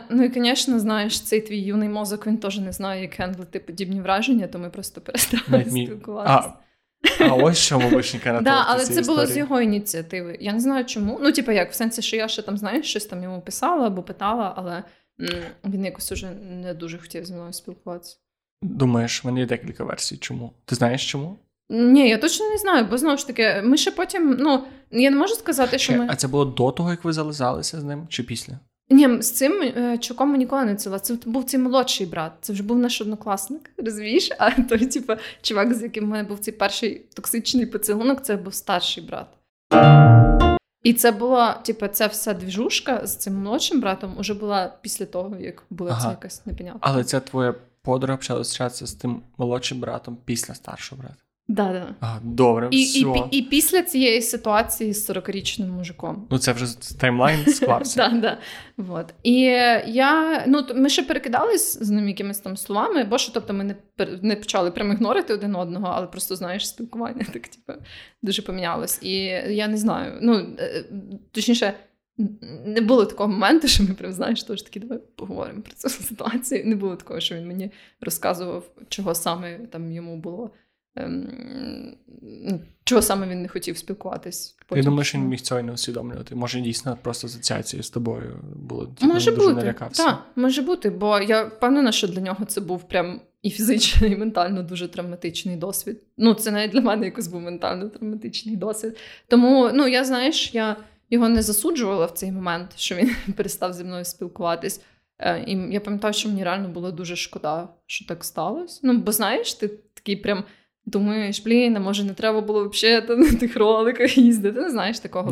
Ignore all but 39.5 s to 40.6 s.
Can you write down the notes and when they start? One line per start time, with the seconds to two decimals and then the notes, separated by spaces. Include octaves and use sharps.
39.71 D3 D#3 A#3
39.83 D3 F5
40.06 A#2
40.22 D#1
40.40 D#2 F4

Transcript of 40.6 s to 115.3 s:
І це була, типу, ця вся двіжушка з цим молодшим братом уже була після того, як була Ага. ця якась непонятна. Але ця твоя подруга почала зустрічатися з тим молодшим братом після старшого брата. Да, да. А, добре, І, все. і, і після цієї ситуації з 40-річним мужиком. Ну, це вже таймлайн склався. Да, да. Вот. І я, ну, ми ще перекидались з ним якимись там словами, бо що, тобто ми не, не почали прямо ігнорити один одного, але просто, знаєш, спілкування так, типу, дуже помінялось. І я не знаю, ну, е, точніше, не було такого моменту, що ми прям, знаєш, тож таки, давай поговоримо про цю ситуацію. Не було такого, що він мені розказував, чого саме там йому було. Ем, Чого саме він не хотів спілкуватись? Я думаю, що він міг цього не усвідомлювати. Може, дійсно просто асоціації з тобою було типу, Може дуже бути, налякався. так, може бути, бо я впевнена, що для нього це був прям і фізично, і ментально дуже травматичний досвід. Ну, це навіть для мене якось був ментально травматичний досвід. Тому, ну, я знаєш, я його не засуджувала в цей момент, що він перестав зі мною спілкуватись. Е, І я пам'ятаю, що мені реально було дуже шкода, що так сталося. Ну, бо знаєш, ти такий прям. Думаєш, блін, а може не треба було взагалі на тих роликах їздити, не знаєш такого